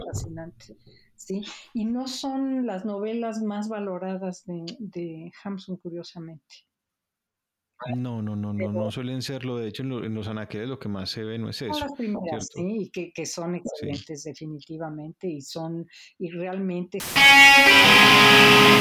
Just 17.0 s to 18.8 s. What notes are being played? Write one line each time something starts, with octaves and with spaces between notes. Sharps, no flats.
C#4
G4 B4
C2 G#3